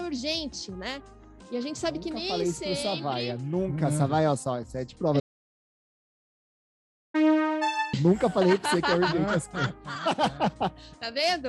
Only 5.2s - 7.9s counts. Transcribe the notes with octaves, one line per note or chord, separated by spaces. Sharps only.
D#4
A5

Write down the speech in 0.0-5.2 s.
é urgente, né? E a gente sabe nunca que nem falei sempre... isso pro Savaia. Nunca, Savaia, olha só, isso é de prova.